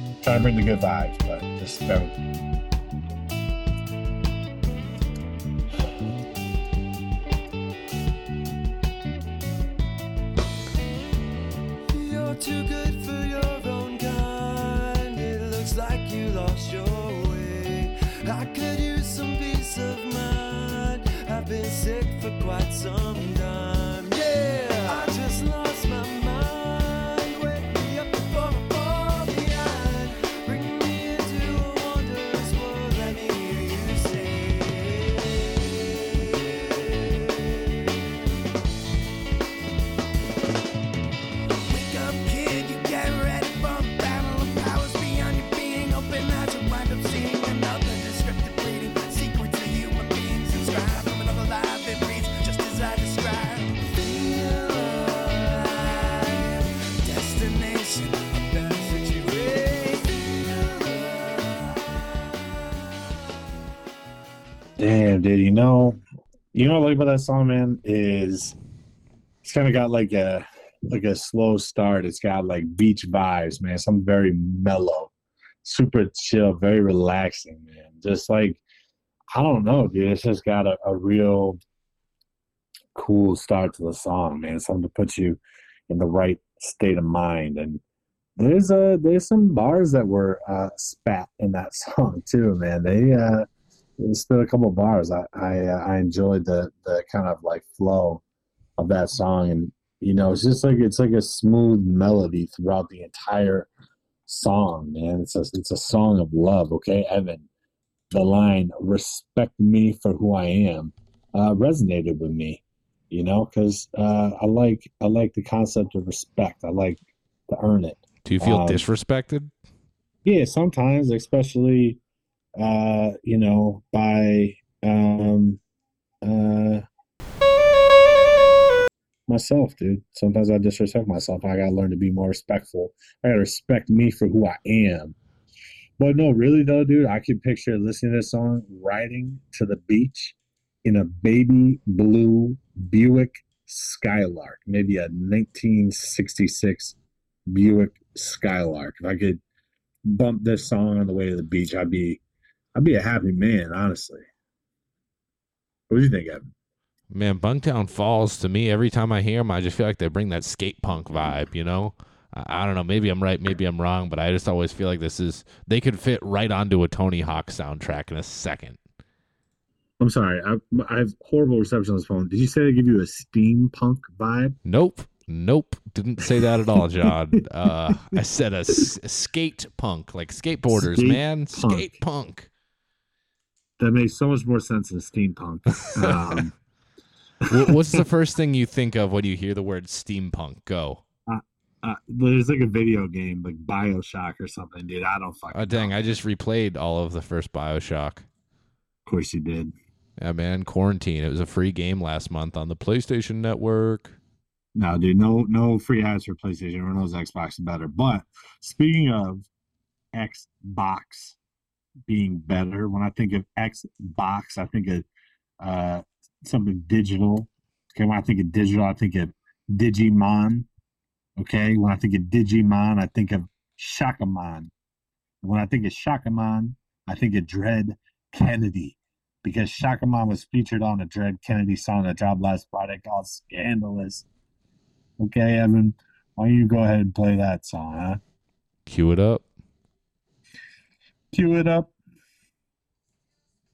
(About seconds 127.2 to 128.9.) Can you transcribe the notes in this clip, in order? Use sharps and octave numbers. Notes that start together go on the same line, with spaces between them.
C#5
D5
C#5
C#5
D5
C#5
D5
C#5
B4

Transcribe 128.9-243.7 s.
myself, dude. Sometimes I disrespect myself. I gotta learn to be more respectful. I gotta respect me for who I am. But no, really though, dude, I can picture listening to this song riding to the beach in a baby blue Buick Skylark, maybe a 1966 Buick Skylark. If I could bump this song on the way to the beach, I'd be I'd be a happy man, honestly. What do you think, Evan? Man, Bunktown Falls to me every time I hear them, I just feel like they bring that skate punk vibe. You know, I, I don't know. Maybe I'm right, maybe I'm wrong, but I just always feel like this is they could fit right onto a Tony Hawk soundtrack in a second. I'm sorry, I, I have horrible reception on this phone. Did you say they give you a steampunk vibe? Nope. Nope. Didn't say that at all, John. uh, I said a, s- a skate punk, like skateboarders, Skate man. punk. Skate punk. That makes so much more sense than steampunk. Um, What's the first thing you think of when you hear the word steampunk? Go. uh, there's like a video game, like Bioshock or something, dude. I don't fucking. Oh, dang. know. I just replayed all of the first Bioshock. Of course you did. Yeah, man. Quarantine. It was a free game last month on the PlayStation Network. No, dude, no, no free ads for PlayStation. Everyone knows Xbox is better. But speaking of Xbox being better, when I think of Xbox, I think of uh, something digital. Okay, when I think of digital, I think of Digimon. Okay, when I think of Digimon, I think of Shakamon. When I think of Shakamon, I think of Dread Kennedy because Shakamon was featured on a Dread Kennedy song that dropped last Friday called Scandalous. Okay, Evan, why don't you go ahead and play that song, huh? Cue it up. Cue it up.